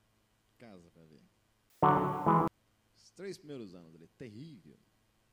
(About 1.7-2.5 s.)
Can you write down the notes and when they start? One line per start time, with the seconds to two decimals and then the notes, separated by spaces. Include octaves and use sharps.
1.82 D3 F#3
2.26 E3 G#3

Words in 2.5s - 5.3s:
Os três primeiros anos ali, terrível.